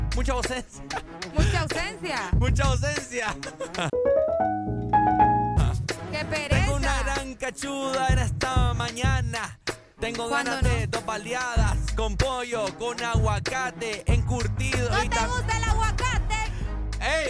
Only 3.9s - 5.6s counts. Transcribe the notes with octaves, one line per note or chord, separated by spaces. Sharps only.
B4
C#5
D#5
E5
G#2 F#5
A#1
G#2 G#5
F#5
A#1 G#5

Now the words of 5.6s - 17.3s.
Qué pereza. Tengo cachuda en esta mañana. Tengo ¿Cuándo ganas de dos baleadas con pollo, con aguacate, encurtido. ¿No y te gusta el aguacate? ¡Ey,